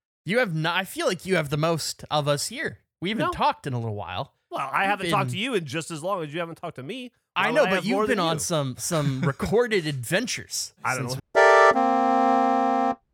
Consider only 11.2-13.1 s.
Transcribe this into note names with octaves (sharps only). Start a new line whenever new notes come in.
G4 A4 A#4 D5 E5
A#3 C4